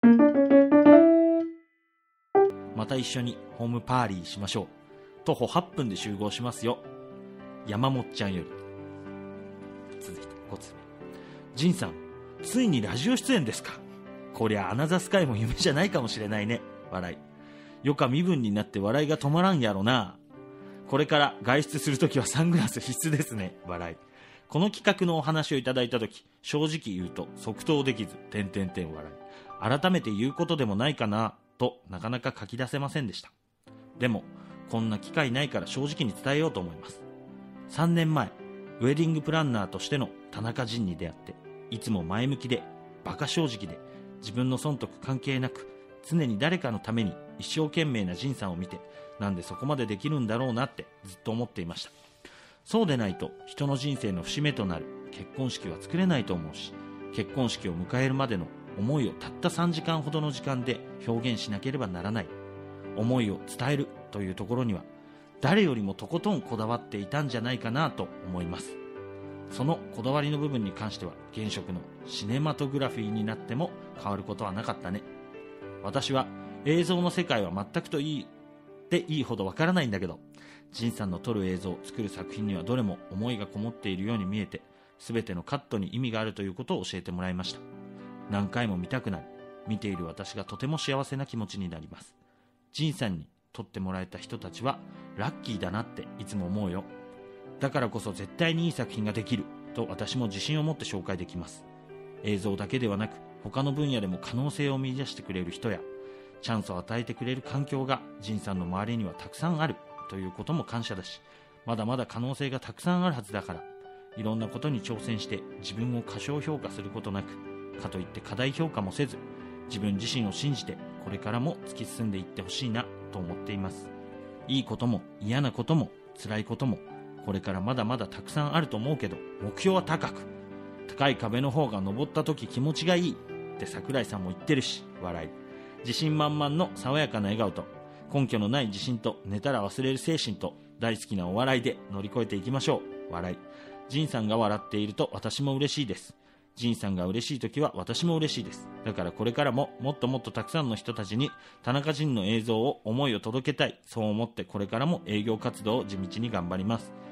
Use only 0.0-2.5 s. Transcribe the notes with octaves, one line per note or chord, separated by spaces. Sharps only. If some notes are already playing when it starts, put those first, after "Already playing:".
A#3
D4
C#4
C#4
D4
D4
E4
G4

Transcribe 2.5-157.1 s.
また一緒にホームパーリーしましょう。徒歩8分で集合しますよ。山本ちゃんより。続いて5つ目。ジンさん、ついにラジオ出演ですか？こりゃアナザースカイも夢じゃないかもしれないね。笑い。よか身分になって笑いが止まらんやろな。これから外出するときはサングラス必須ですね。笑い。この企画のお話をいただいたとき、正直言うと即答できず、点々点笑い。改めて言うことでもないかな、となかなか書き出せませんでした。でも、こんな機会ないから正直に伝えようと思います。3年前、ウェディングプランナーとしての田中仁に出会って、いつも前向きで、馬鹿正直で、自分の損得関係なく、常に誰かのために一生懸命な仁さんを見て、なんでそこまでできるんだろうなってずっと思っていました。そうでないと人の人生の節目となる結婚式は作れないと思うし、結婚式を迎えるまでの 思いをたった3時間ほどの時間で表現しなければならない。思いを伝えるというところには、誰よりもとことんこだわっていたんじゃないかなと思います。そのこだわりの部分に関しては、現職のシネマトグラフィーになっても変わることはなかったね。私は映像の世界は全くといいっていいほどわからないんだけど、ジンさんの撮る映像、作る作品にはどれも思いがこもっているように見えて、すべてのカットに意味があるということを教えてもらいました。何回も見たくなり、見ている私がとても幸せな気持ちになります。ジンさんに撮ってもらえた人たちはラッキーだなっていつも思うよ。だからこそ絶対にいい作品ができると私も自信を持って紹介できます。映像だけではなく他の分野でも可能性を見出してくれる人やチャンスを与えてくれる環境が仁さんの周りにはたくさんあるということも感謝だしまだまだ可能性がたくさんあるはずだからいろんなことに挑戦して自分を過小評価することなくかといって過大評価もせず自分自身を信じてこれからも突き進んでいってほしいなと思っています。いいことも嫌なことも辛いこともこれからまだまだたくさんあると思うけど目標は高く高い壁の方が登った時気持ちがいいって桜井さんも言ってるし笑い。自信満々の爽やかな笑顔と根拠のない自信と寝たら忘れる精神と大好きなお笑いで乗り越えていきましょう。笑い。仁さんが笑っていると私も嬉しいです。仁さんが嬉しい時は私も嬉しいです。だからこれからももっともっとたくさんの人たちに田中仁の映像を思いを届けたい。そう思ってこれからも営業活動を地道に頑張ります。